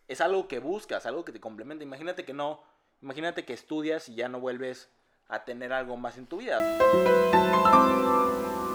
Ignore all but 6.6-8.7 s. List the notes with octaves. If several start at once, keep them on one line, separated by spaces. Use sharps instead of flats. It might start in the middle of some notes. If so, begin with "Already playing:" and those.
Already playing: E4 E5
C5
F#3
B4
F#3 A5
C6
E6
C4 D6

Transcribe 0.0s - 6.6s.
es algo que buscas, algo que te complementa. Imagínate que no, imagínate que estudias y ya no vuelves a tener algo más en tu vida.